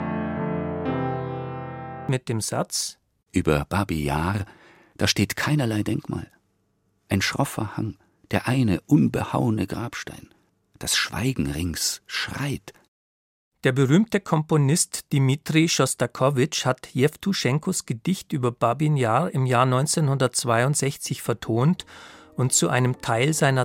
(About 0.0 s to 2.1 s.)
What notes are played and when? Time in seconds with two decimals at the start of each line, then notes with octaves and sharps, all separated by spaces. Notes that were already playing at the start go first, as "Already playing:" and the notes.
Already playing: F2 D3 A3
0.37 F2 D3
0.85 C3 E3 C4